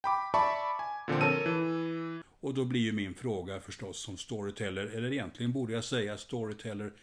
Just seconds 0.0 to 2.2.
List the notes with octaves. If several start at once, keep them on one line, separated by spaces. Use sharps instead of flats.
G5 B5 D6
D5 E5 A5 B5 C#6
G#5
A#2 D3 F3 C4
A4 A#4 C#5 A5 E6 D#7
E3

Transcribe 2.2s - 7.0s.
Och då blir ju min fråga förstås som storyteller, eller egentligen borde jag säga storyteller,